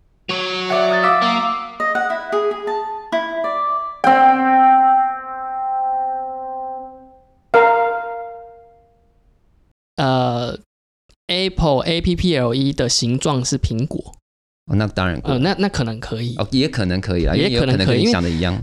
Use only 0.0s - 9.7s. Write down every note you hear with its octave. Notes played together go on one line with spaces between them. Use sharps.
F#3 C#5
D5 E5 F#5
D#6 F#6 A6
F5 D6 E6 B6
A#3
D#5
F#5
E4
G#4
G#4
A5
E4
D5
C4 G5
A#4 F5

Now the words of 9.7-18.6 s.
呃 Apple A P P L E 的形状是苹果，哦那当然过呃，那那可能可以。哦，也可能可以啦，也可能可以想的一样。